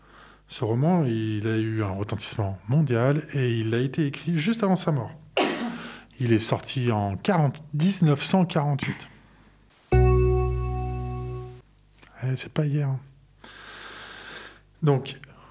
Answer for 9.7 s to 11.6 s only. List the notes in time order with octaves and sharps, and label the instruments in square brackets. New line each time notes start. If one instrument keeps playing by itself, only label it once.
[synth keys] B1 B2 F#4 C#6 E7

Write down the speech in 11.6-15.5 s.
Eh, c'est pas hier. hein. Donc,